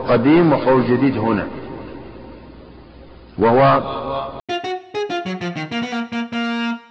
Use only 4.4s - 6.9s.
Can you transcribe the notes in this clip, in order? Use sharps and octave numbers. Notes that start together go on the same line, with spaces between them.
F4
F#4
G#4
F4
F#3
F3
D#3
A#3
B3
A#3
A#3
A#3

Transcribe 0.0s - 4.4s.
قديم وقول جديد هنا. وهو